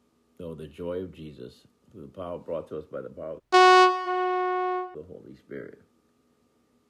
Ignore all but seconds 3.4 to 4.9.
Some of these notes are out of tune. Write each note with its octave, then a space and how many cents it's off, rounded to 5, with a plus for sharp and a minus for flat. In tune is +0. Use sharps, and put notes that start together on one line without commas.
F#4 -5
F#4 -20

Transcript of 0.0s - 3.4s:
though the joy of Jesus through the power brought to us by the power of